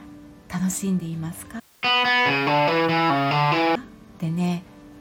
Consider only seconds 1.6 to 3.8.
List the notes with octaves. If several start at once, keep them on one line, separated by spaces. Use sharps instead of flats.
B3
B3
C#3
D3
E3
E3
C#3
D3
E3